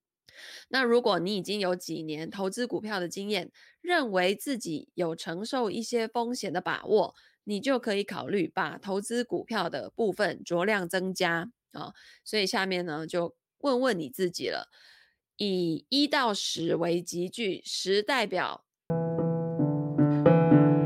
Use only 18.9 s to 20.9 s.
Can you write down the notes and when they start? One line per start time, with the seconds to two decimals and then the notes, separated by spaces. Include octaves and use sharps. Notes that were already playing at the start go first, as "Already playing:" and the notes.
Already playing: E3
19.18 E3
19.59 D3
19.98 D3
20.26 E3
20.51 D3